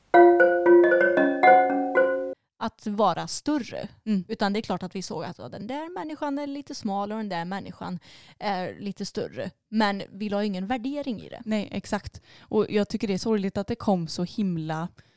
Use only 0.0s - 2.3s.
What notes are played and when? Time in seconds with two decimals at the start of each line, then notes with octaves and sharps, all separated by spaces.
0.14 F4 C#5 F5
0.40 C5
0.66 F4 C#5
0.84 D#5
0.91 C5
1.01 C#5
1.17 C#4 D#5
1.43 F#4 C5 D#5 F#5
1.70 C#4
1.95 F#4 C5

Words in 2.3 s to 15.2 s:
att vara större. Mm. Utan det är klart att vi såg att ja, den där människan är lite smal och den där människan är lite större. Men vi la ingen värdering i det. Nej exakt. Och jag tycker det är sorgligt att det kom så himla